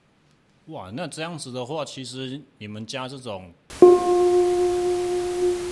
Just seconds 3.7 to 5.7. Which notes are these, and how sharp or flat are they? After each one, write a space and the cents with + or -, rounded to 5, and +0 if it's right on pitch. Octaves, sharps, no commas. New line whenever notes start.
F4 +35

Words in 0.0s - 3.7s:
哇，那这样子的话，其实你们家这种。